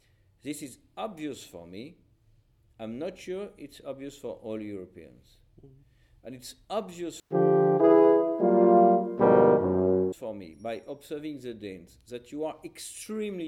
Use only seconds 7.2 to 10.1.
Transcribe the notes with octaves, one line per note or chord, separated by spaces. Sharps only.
D3 F3 G4
E4 G#4 B4
F#3 G3 A#3 F4
D2 G#2 B2 F3 G3 A#4
F#2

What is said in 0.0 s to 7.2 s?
This is obvious for me. I'm not sure it's obvious for all Europeans. Mm. And it's obvious